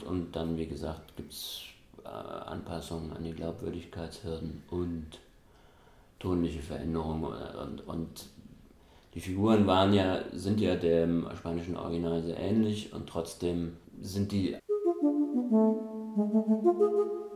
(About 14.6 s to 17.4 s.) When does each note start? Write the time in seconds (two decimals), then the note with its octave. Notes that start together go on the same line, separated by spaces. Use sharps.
14.69 G#4
14.85 F4
15.02 D4
15.18 D4
15.34 B3
15.50 A3
16.15 G#3
16.32 A3
16.47 A3
16.64 F4
16.80 G#4
16.96 G#4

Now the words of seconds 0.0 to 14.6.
Und dann, wie gesagt, gibt es äh, Anpassungen an die Glaubwürdigkeitshürden und tonliche Veränderungen und, und die Figuren waren ja, sind ja dem spanischen Original sehr ähnlich und trotzdem sind die